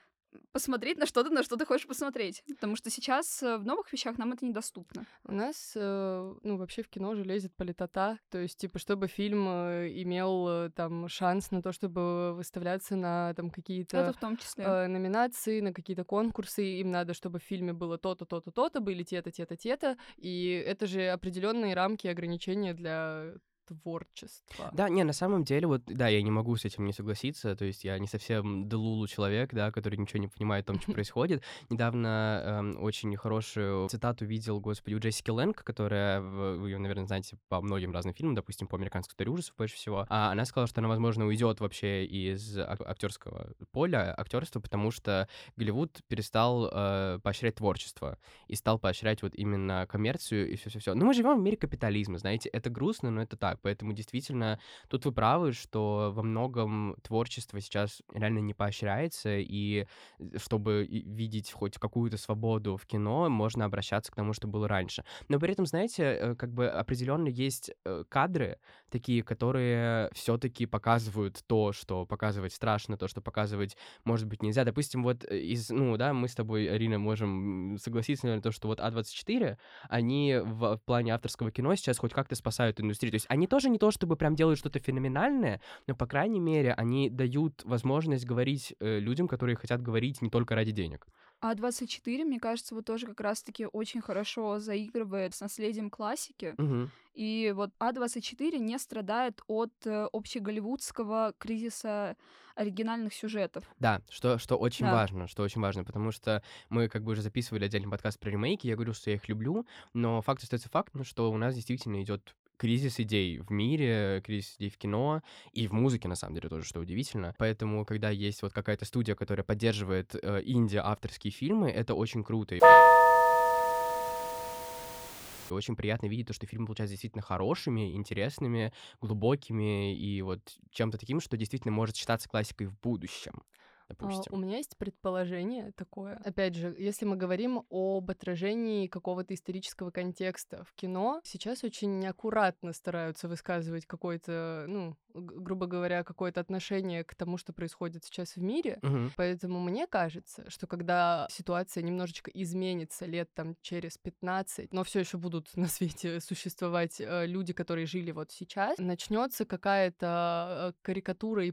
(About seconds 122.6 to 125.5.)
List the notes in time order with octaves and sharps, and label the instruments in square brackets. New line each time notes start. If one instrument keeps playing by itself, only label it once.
[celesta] B4 E5 A#5 D#6 A6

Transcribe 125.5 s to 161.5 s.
очень приятно видеть то, что фильмы получаются действительно хорошими, интересными, глубокими и вот чем-то таким, что действительно может считаться классикой в будущем, А, допустим. У меня есть предположение такое. Опять же, если мы говорим об отражении какого-то исторического контекста в кино, сейчас очень неаккуратно стараются высказывать какое-то, ну, грубо говоря, какое-то отношение к тому, что происходит сейчас в мире. Мгм. Поэтому мне кажется, что когда ситуация немножечко изменится лет там через 15, но все еще будут на свете существовать э, люди, которые жили вот сейчас, начнется какая-то э, карикатура и